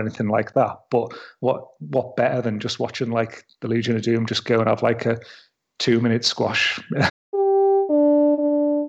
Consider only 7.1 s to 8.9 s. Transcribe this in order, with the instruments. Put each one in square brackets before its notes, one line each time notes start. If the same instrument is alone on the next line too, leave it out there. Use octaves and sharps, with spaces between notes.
[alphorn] G4
D4
D4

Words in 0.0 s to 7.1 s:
anything like that. But what what better than just watching like the Legion of Doom just go and have like a two minute squash